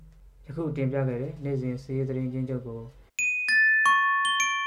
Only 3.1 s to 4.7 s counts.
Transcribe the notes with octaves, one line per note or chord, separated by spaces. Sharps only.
D#7
A6
C#6
G7
D7